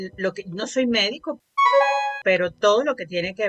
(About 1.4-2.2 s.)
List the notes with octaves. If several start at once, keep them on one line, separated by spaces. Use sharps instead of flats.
C#6
B5
C#5
G#5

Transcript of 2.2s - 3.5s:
pero todo lo que tiene que